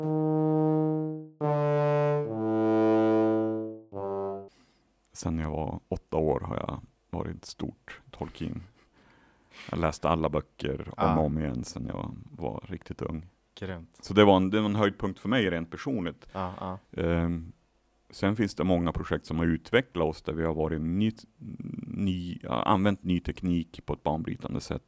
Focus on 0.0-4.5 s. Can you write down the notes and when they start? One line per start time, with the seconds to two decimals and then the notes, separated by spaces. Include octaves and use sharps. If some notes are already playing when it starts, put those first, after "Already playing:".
Already playing: D#3
1.42 D3
2.26 A2
3.93 G2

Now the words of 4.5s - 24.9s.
sen jag var åtta år har jag varit stort Tolkien. Jag läste alla böcker om Ja. och om igen sen jag var, riktigt ung. Grymt. Så det var, en, det var en höjdpunkt för mig rent personligt. Ja, ja. Ehm, sen finns det många projekt som har utvecklat oss där vi har varit ny, ny, använt ny teknik på ett banbrytande sätt.